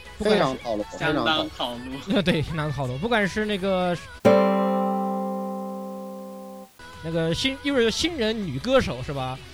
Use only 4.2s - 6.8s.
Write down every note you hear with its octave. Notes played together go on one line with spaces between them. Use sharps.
G3 C4 A4 C5 D5